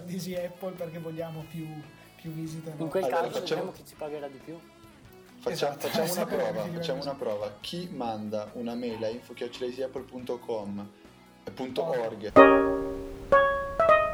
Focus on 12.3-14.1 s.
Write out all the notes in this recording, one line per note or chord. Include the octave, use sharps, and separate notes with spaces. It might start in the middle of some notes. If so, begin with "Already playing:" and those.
C#4 G4 A#4 C#5 D#5
C#5
E5
D#5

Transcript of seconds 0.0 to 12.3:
di Easy Apple perché vogliamo più, più visite. No? In quel allora, caso facciamo... chi ci pagherà di più. Facciamo, esatto, facciamo, una prova, facciamo una prova. Chi manda una mail a info.easyapple.com .org,